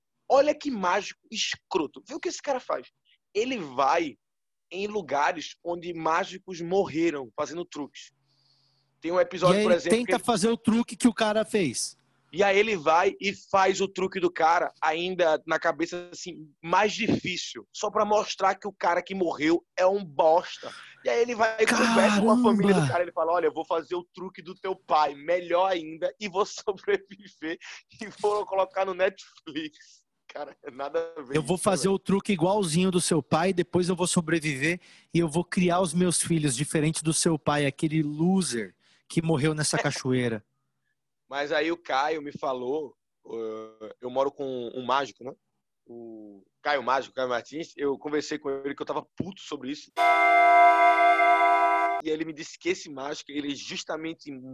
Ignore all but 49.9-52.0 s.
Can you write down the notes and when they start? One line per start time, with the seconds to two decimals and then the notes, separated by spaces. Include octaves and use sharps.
49.97 E4 G4 B4 F5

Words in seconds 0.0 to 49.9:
Olha que mágico escroto. Vê o que esse cara faz. Ele vai em lugares onde mágicos morreram fazendo truques. Tem um episódio, por exemplo. tenta ele... fazer o truque que o cara fez. E aí ele vai e faz o truque do cara, ainda na cabeça assim, mais difícil, só para mostrar que o cara que morreu é um bosta. E aí ele vai e conversa com a família do cara, ele fala: "Olha, eu vou fazer o truque do teu pai, melhor ainda, e vou sobreviver e vou colocar no Netflix". Cara, nada a ver. Eu vou fazer o truque igualzinho do seu pai, depois eu vou sobreviver e eu vou criar os meus filhos diferente do seu pai, aquele loser que morreu nessa cachoeira. Mas aí o Caio me falou, eu moro com um mágico, né? O Caio Mágico, Caio Martins, eu conversei com ele que eu tava puto sobre isso,